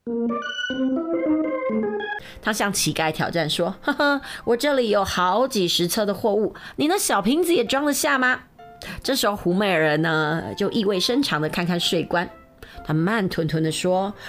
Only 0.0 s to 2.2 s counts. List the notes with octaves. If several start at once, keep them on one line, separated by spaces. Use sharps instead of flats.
A#3
D5
F#6
C4
E4
C5
D#4
C5
A3
G#4
G#5